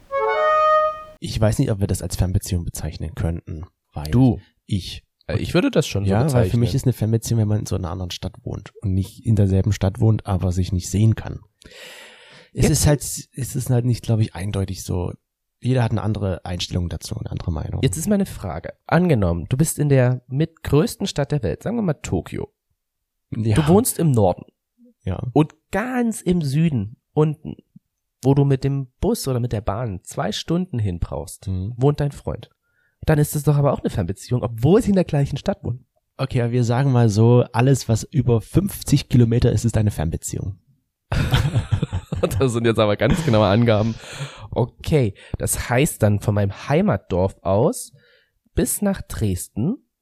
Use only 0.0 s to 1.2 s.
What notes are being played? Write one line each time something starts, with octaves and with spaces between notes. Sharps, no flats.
C#5
A4
F#5
D#5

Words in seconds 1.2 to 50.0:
Ich weiß nicht, ob wir das als Fernbeziehung bezeichnen könnten. Weil Du. Ich. Äh, Ich würde das schon so Ja, bezeichnen. weil für mich ist eine Fernbeziehung, wenn man in so einer anderen Stadt wohnt und nicht in derselben Stadt wohnt, aber sich nicht sehen kann. Es Jetzt- ist halt, es ist halt nicht, glaube ich, eindeutig so. Jeder hat eine andere Einstellung dazu, eine andere Meinung. Jetzt ist meine Frage. Angenommen, du bist in der mit größten Stadt der Welt, sagen wir mal Tokio. ja, Du wohnst im Norden ja. und ganz im Süden unten, wo du mit dem Bus oder mit der Bahn zwei Stunden hin brauchst, Mhm. wohnt dein Freund. Dann ist es doch aber auch eine Fernbeziehung, obwohl sie in der gleichen Stadt wohnen. Okay, aber wir sagen mal so, alles, was über 50 Kilometer ist, ist eine Fernbeziehung. Das sind jetzt aber ganz genaue Angaben. Okay, das heißt dann von meinem Heimatdorf aus bis nach Dresden